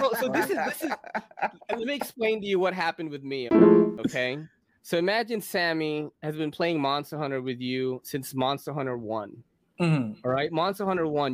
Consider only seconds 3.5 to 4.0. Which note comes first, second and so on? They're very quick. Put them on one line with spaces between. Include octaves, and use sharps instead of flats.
E4 A3 F3 G#3